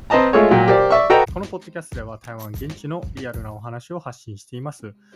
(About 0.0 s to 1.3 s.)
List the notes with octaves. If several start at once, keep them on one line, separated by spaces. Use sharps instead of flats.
C4 B4 D#5 A5 A#5
G#3 A3 F4 G#4 A4 C#5
A#2 F#3 G5
G4 A#4 C5 D5
D5 E5 C#6
F#4 A4 B4 D#5 G5 A#5